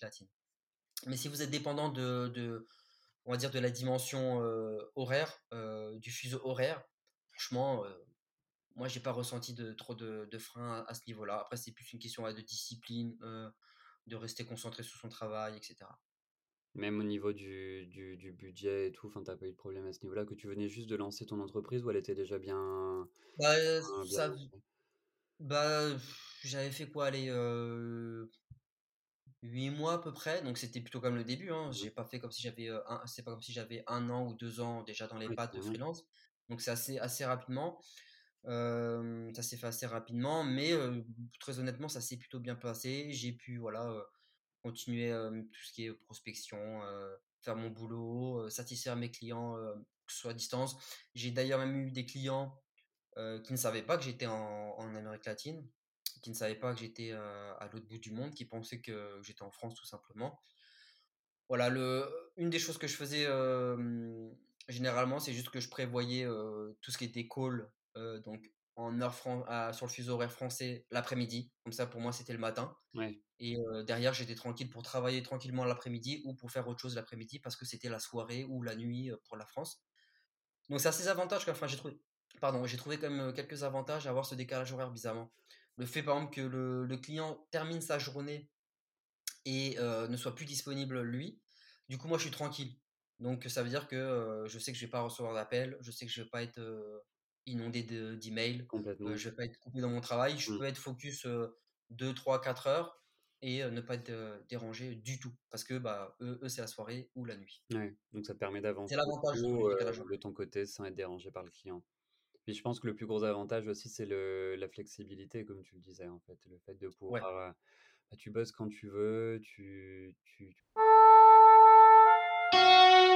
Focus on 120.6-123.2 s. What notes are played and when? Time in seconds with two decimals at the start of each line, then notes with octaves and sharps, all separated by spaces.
120.78 A4
122.06 F5
122.53 F#4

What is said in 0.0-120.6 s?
latine. Mais si vous êtes dépendant de, de on va dire, de la dimension horaire, du fuseau horaire, franchement, moi, j'ai pas ressenti de, trop de, de freins à, ce niveau-là. Après, c'est plus une question de discipline, de rester concentré sur son travail, etc. Même au niveau du, du, budget et tout, enfin, t'as pas eu de problème à ce niveau-là, que tu venais juste de lancer ton entreprise ou elle était déjà bien. Bah, ça, bah j'avais fait quoi, aller 8 mois à peu près, donc c'était plutôt comme le début. Hein. J'ai pas fait comme si j'avais un, c'est pas comme si j'avais un an ou deux ans déjà dans les pattes de freelance. Donc c'est assez, assez rapidement. ça s'est fait assez rapidement, mais très honnêtement, ça s'est plutôt bien passé. J'ai pu voilà continuer tout ce qui est prospection, faire mon boulot, satisfaire mes clients, que ce soit à distance. J'ai d'ailleurs même eu des clients qui ne savaient pas que j'étais en, en Amérique latine qui ne savaient pas que j'étais à l'autre bout du monde, qui pensaient que j'étais en France tout simplement. Voilà, le, une des choses que je faisais généralement, c'est juste que je prévoyais tout ce qui était call, donc en heure sur le fuseau horaire français l'après-midi. Comme ça, pour moi, c'était le matin. Et derrière, j'étais tranquille pour travailler tranquillement l'après-midi ou pour faire autre chose l'après-midi parce que c'était la soirée ou la nuit pour la France. Donc, c'est assez avantage. Enfin, j'ai trouvé, pardon, j'ai trouvé quand même quelques avantages à avoir ce décalage horaire bizarrement. Le fait, par exemple, que le, client termine sa journée et euh, ne soit plus disponible lui, du coup, moi, je suis tranquille. Donc, ça veut dire que euh, je sais que je vais pas recevoir d'appel, je sais que je vais pas être euh, inondé d'emails, je je vais pas être coupé dans mon travail, je mmh. peux être focus 2, 3, 4 heures et ne pas être dérangé du tout parce que bah eux, c'est la soirée ou la nuit. Ouais, donc ça permet d'avancer de ton côté sans être dérangé par le client. Puis je pense que le plus gros avantage aussi, c'est la flexibilité, comme tu le disais, en fait. Le fait de pouvoir. Euh, bah, tu bosses quand tu veux, tu, tu,